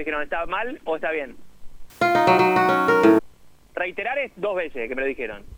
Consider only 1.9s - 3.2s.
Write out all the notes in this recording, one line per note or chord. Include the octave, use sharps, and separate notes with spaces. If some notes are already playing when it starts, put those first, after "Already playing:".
F4
D#4
F#3
F#3
F#4
C#4
A#4
A2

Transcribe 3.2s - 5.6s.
Reiterar es dos veces que me lo dijeron.